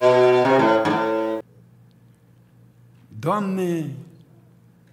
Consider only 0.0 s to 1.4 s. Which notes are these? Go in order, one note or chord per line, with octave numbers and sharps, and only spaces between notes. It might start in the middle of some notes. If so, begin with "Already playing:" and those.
Already playing: B2
C3
A2
G#2
A2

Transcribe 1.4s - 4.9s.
Doamne,